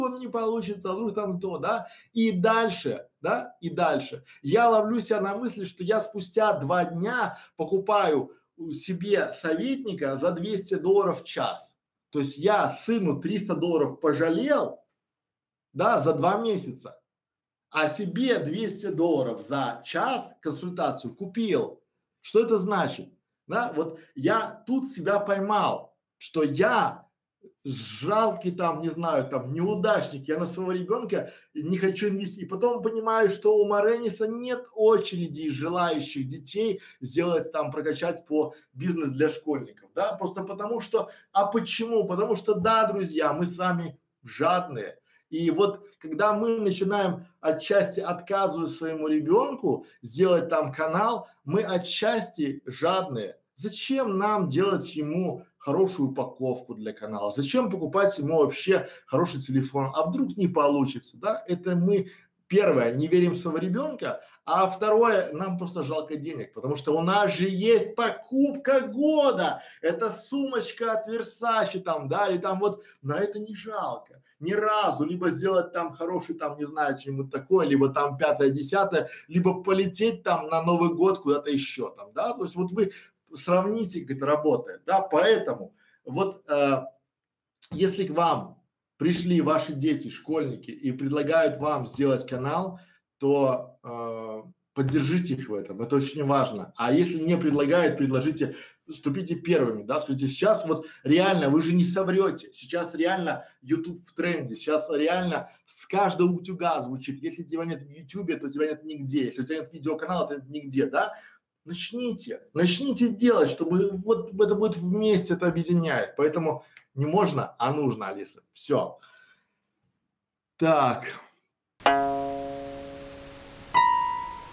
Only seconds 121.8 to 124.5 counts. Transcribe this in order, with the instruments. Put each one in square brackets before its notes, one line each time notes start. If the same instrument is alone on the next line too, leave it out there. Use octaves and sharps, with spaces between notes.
[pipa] C#3
[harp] A#5 B5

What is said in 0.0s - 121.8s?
он не получится, а вдруг там то, да? И дальше, да? И дальше. Я ловлю себя на мысли, что я спустя два дня покупаю себе советника за 200 долларов в час. То есть я сыну 300 долларов пожалел, да, за два месяца, а себе 200 долларов за час консультацию купил. Что это значит? Да, вот я тут себя поймал, что я жалкий там, не знаю, там неудачник, я на своего ребенка не хочу инвестировать. И потом понимаю, что у Марениса нет очереди желающих детей сделать там, прокачать по бизнес для школьников, да, просто потому что, а почему? Потому что, да, друзья, мы с вами жадные. И вот когда мы начинаем отчасти отказывать своему ребенку сделать там канал, мы отчасти жадные. Зачем нам делать ему хорошую упаковку для канала? Зачем покупать ему вообще хороший телефон? А вдруг не получится, да? Это мы первое, не верим в своего ребенка, а второе, нам просто жалко денег, потому что у нас же есть покупка года, это сумочка от Versace там, да, и там вот, на это не жалко, ни разу, либо сделать там хороший там, не знаю, чем-нибудь такое, либо там пятое, десятое, либо полететь там на Новый год куда-то еще там, да, то есть вот вы сравните, как это работает, да, поэтому вот э, если к вам пришли ваши дети, школьники и предлагают вам сделать канал, то э, поддержите их в этом, это очень важно. А если не предлагают, предложите, вступите первыми, да, скажите, сейчас вот реально, вы же не соврете, сейчас реально YouTube в тренде, сейчас реально с каждого утюга звучит, если тебя нет в YouTube, то тебя нет нигде, если у тебя нет видеоканала, то нет нигде, да, начните, начните делать, чтобы вот это будет вместе, это объединяет. Поэтому не можно, а нужно, Алиса. Все. Так.